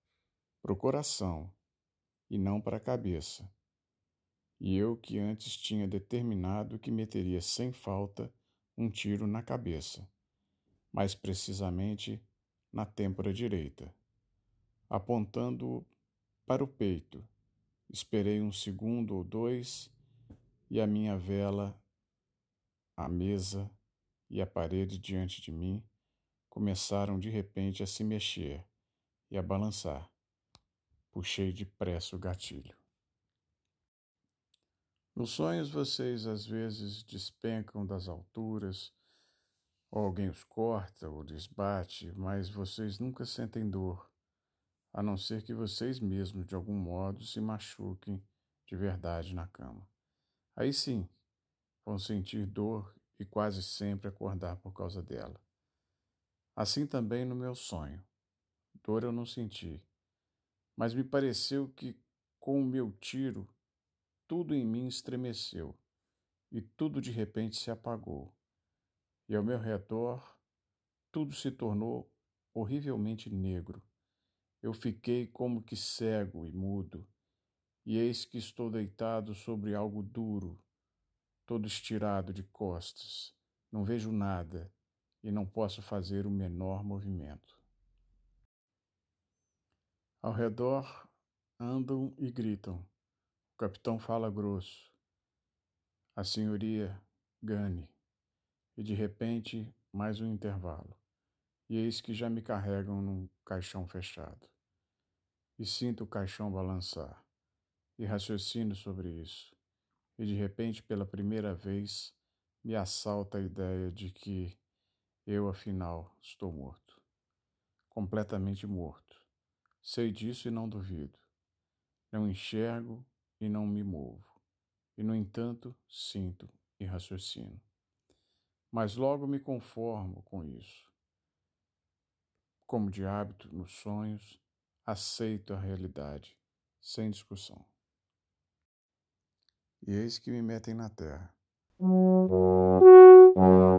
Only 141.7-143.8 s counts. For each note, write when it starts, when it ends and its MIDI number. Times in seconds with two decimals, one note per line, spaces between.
141.82 142.23 54
142.29 142.76 42
142.81 143.25 66
143.37 143.76 42